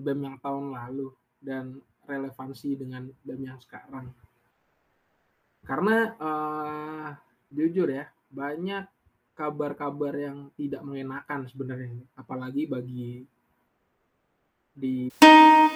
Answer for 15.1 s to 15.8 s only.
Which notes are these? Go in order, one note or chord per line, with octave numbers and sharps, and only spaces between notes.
D#4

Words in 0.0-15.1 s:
BEM yang tahun lalu dan relevansi dengan BEM yang sekarang. Karena uh, jujur ya, banyak kabar-kabar yang tidak mengenakan sebenarnya, apalagi bagi di